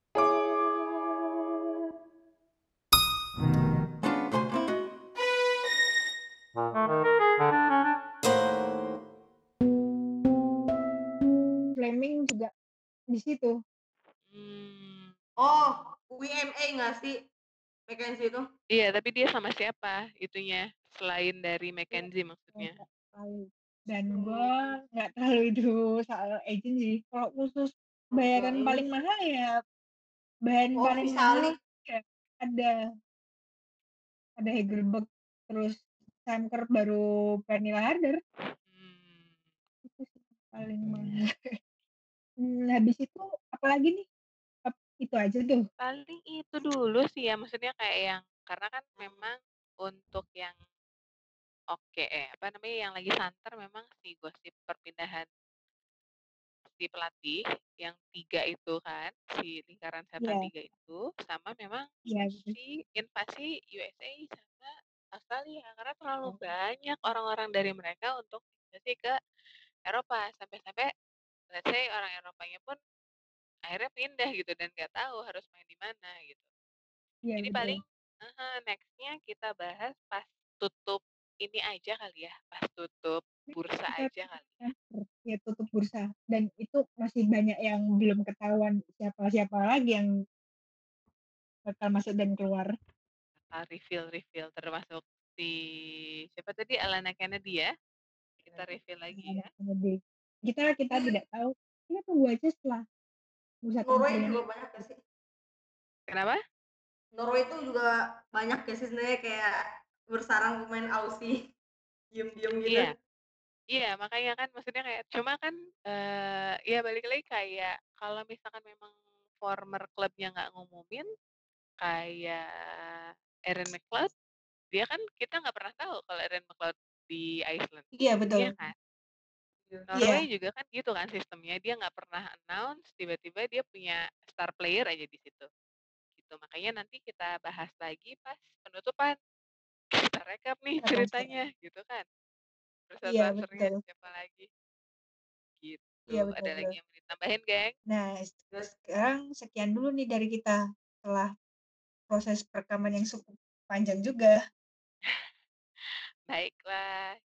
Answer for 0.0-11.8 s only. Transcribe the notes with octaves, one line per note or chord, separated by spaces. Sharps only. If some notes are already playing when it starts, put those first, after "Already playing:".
E4 G#4 C#5 D6
D#6
F1 B2 D#3
G#3 B3 C#4 D4 F4
D2 C3 C5 G#5 C6
A#3 C4 E4
G#3 F#4 D#5
B4
A#6
A#2
A3
D#3
A#4
G#4
D3
D4
C#4
D4
D#2 A2 A#3 C5 F#5
B3
C4
E5
C#4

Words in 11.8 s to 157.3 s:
Fleming juga di situ. Hmm. Oh, WMA nggak sih? McKenzie itu? Iya, tapi dia sama siapa itunya selain dari McKenzie maksudnya? Nggak tahu. Dan gua nggak tahu itu soal agent sih. Kalau khusus bayaran ini. paling mahal ya bahan Oh, paling mahal ya ada ada Hegerberg terus Sam Kerr baru Pernilla Harder Hmm. itu sih paling mahal. Hmm, habis itu apalagi nih? Itu aja tuh. Paling itu dulu sih ya, maksudnya kayak yang karena kan memang untuk yang oke eh apa namanya yang lagi santer memang si gosip perpindahan si pelatih yang tiga itu kan si lingkaran setan Iya. tiga itu sama memang Iya gitu. si invasi USA sama Australia karena terlalu Oh. banyak orang-orang dari mereka untuk invasi ke Eropa sampai-sampai let's say orang Eropanya pun akhirnya pindah gitu dan nggak tahu harus main di mana gitu. Iya Jadi betul. paling eh, nextnya kita bahas pas tutup ini aja kali ya, pas tutup bursa aja kali. ya. Ya tutup bursa dan itu masih banyak yang belum ketahuan siapa-siapa lagi yang bakal masuk dan keluar. Reveal reveal termasuk si siapa tadi Alana Kennedy ya. Kita reveal lagi ya. Lebih. Kita kita tidak tahu. Kita tunggu aja setelah bursa Norway juga banyak gak sih? Kenapa? Norway itu juga banyak gak sih sebenarnya kayak bersarang pemain Aussie diem-diem gitu. Iya. Iya, makanya kan maksudnya kayak cuma kan eh ya balik lagi kayak kalau misalkan memang former klubnya nggak ngumumin kayak Aaron McLeod, dia kan kita nggak pernah tahu kalau Aaron McLeod di Iceland. Iya betul. Iya kan? Norway juga kan gitu kan sistemnya dia nggak pernah announce tiba-tiba dia punya star player aja di situ gitu makanya nanti kita bahas lagi pas penutupan kita rekap nih Kita ceritanya gitu kan terus Iya, transfernya betul. siapa lagi gitu Iya, betul, ada lagi betul. yang mau ditambahin geng Nah, sekarang sekian dulu nih dari kita setelah proses perekaman yang cukup panjang juga. baiklah